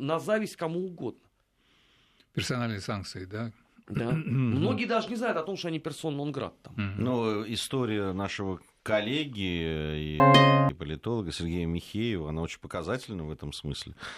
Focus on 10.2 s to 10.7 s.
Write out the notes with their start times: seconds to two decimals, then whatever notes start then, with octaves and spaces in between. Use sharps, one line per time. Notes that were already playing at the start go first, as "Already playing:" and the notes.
Already playing: C#3 C4 C5
10.34 D#5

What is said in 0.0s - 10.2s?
на зависть кому угодно. Персональные санкции, да? Да. Многие даже не знают о том, что они персон нон-град там. Но история нашего коллеги